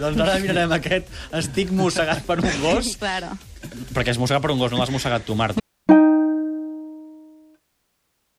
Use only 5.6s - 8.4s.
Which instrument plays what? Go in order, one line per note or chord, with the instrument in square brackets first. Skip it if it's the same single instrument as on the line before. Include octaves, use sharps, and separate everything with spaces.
[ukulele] D#4 G5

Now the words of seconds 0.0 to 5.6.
Doncs ara mirarem aquest estic mossegat per un gos. Claro. Perquè és mossegat per un gos, no l'has mossegat tu, Marta.